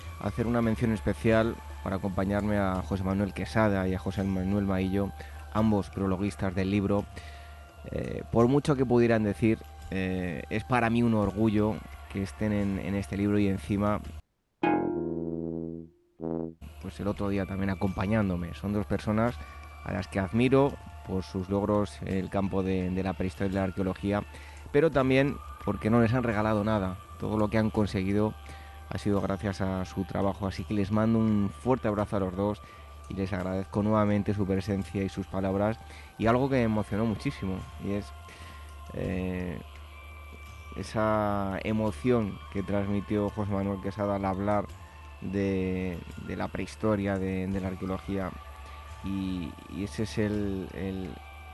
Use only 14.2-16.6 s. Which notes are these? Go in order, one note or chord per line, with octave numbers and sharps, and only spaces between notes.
F1 D#4 F4 G#5
E2
E2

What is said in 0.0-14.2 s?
hacer una mención especial para acompañarme a José Manuel Quesada y a José Manuel Maillo, ambos prologuistas del libro. Eh, por mucho que pudieran decir, eh, es para mí un orgullo que estén en, este libro y encima,